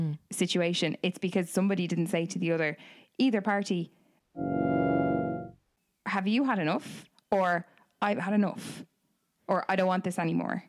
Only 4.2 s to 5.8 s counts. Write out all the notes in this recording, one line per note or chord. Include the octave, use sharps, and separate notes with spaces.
F#1 A#2 E3 C#4 F5